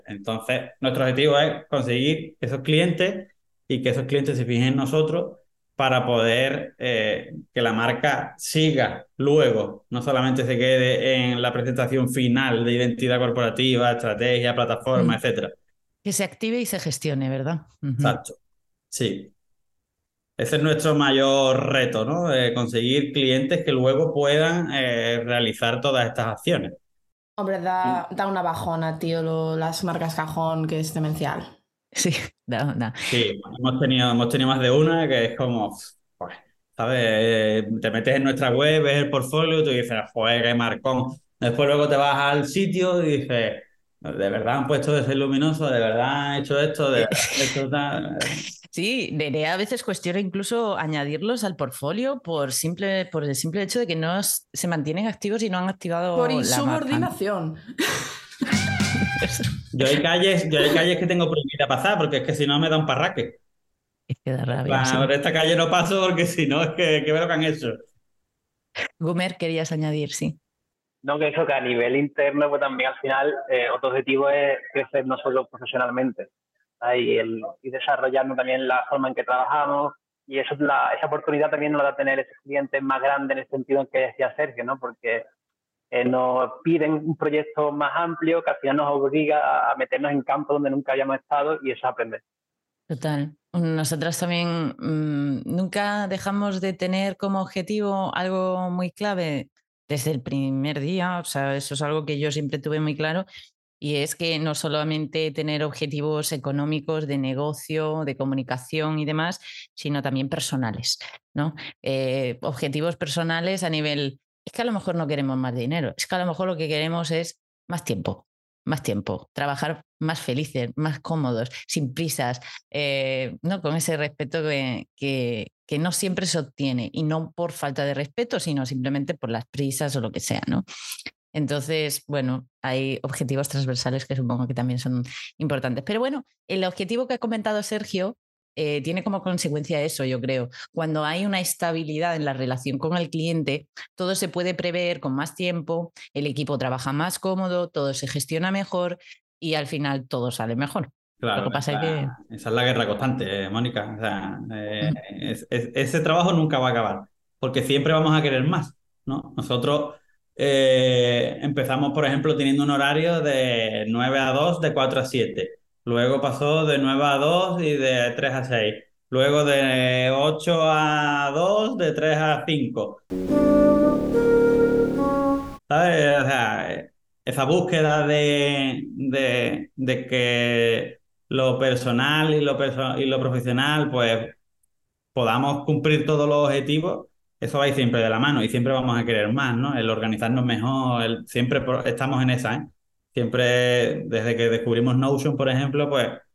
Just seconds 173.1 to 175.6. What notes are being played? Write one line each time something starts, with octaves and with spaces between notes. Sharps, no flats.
F#2
G#1 D4
D1
A#4
C#4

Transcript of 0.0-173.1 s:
Entonces, nuestro objetivo es conseguir esos clientes y que esos clientes se fijen en nosotros para poder eh, que la marca siga luego, no solamente se quede en la presentación final de identidad corporativa, estrategia, plataforma, mm. etcétera. Que se active y se gestione, ¿verdad? Exacto. Sí. Ese es nuestro mayor reto, ¿no? conseguir clientes que luego puedan eh, realizar todas estas acciones. Hombre, da, da una bajona, tío, las marcas cajón que es demencial. Sí, no, no. Sí, hemos tenido, hemos tenido más de una que es como, ¿sabes? Te metes en nuestra web, ves el portfolio y tú dices, joder, qué marcón. Después luego te vas al sitio y dices, ¿de verdad han puesto de ser luminoso? ¿De verdad han hecho esto? ¿De verdad Sí, Nerea a veces cuestiona incluso añadirlos al portfolio por, simple, por el simple hecho de que no se mantienen activos y no han activado. Por insubordinación. Yo hay calles, yo hay calles que tengo prohibida pasar porque es que si no me da un parraque. Es que da rabia. Por esta calle no paso porque si no es que, que veo que han hecho. Gumer, querías añadir, sí. No, que eso, que a nivel interno, pues también al final, eh, otro objetivo es crecer nosotros profesionalmente y, el, y desarrollando también la forma en que trabajamos. Y eso, la, esa oportunidad también nos da a tener ese cliente más grande en el sentido en que decía Sergio, ¿no? Porque eh, nos piden un proyecto más amplio que al final nos obliga a meternos en campo donde nunca habíamos estado y eso aprender. Total. Nosotras también mm, nunca dejamos de tener como objetivo algo muy clave desde el primer día, o sea, eso es algo que yo siempre tuve muy claro, y es que no solamente tener objetivos económicos de negocio, de comunicación y demás, sino también personales, ¿no? Eh, objetivos personales a nivel es que a lo mejor no queremos más dinero, es que a lo mejor lo que queremos es más tiempo, más tiempo, trabajar más felices, más cómodos, sin prisas, eh, ¿no? con ese respeto que, que, que, no siempre se obtiene, y no por falta de respeto, sino simplemente por las prisas o lo que sea. ¿no? Entonces, bueno, hay objetivos transversales que supongo que también son importantes. Pero bueno, el objetivo que ha comentado Sergio eh, tiene como consecuencia eso, yo creo. Cuando hay una estabilidad en la relación con el cliente, todo se puede prever con más tiempo, el equipo trabaja más cómodo, todo se gestiona mejor y al final todo sale mejor. Claro, esa, es la guerra constante, eh, Mónica. Eh, ese trabajo nunca va a acabar, porque siempre vamos a querer más. ¿no? Nosotros empezamos, por ejemplo, teniendo un horario de 9 a 2, de 4 a 7 Luego pasó de 9 a 2 y de 3 a 6. Luego de 8 a 2, de 3 a 5.